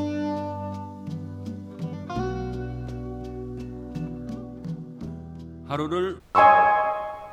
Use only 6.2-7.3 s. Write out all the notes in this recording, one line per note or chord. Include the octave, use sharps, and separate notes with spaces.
D#5 G#5 C6 C#6 E6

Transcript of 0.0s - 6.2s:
하루를